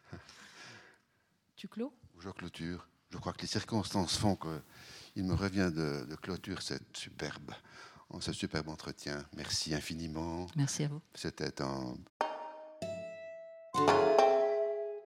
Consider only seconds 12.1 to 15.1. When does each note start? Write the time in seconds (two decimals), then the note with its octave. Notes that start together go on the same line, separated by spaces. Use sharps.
12.21 D#4
12.82 E5
13.74 D3 F#4 F#5 C6
13.88 E3 F#3 F4 G#4 E5
14.18 C4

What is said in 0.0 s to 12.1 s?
tu clôt Je clôture. Je crois que les circonstances font qu'il me revient de, de clôture cette superbe ce superbe entretien. Merci infiniment. Merci à vous. C'était un,